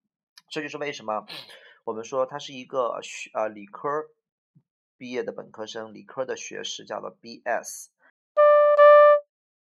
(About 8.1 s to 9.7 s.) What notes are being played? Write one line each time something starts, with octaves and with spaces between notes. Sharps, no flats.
D5
D5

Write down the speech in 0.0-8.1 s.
这就是为什么我们说他是一个学呃理科 毕业的本科生，理科的学士叫做 BS，